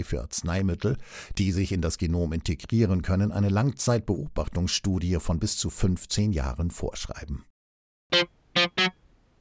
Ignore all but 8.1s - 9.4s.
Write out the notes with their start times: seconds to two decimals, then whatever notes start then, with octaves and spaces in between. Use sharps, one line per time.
8.13 F3
8.57 F3
8.79 F#3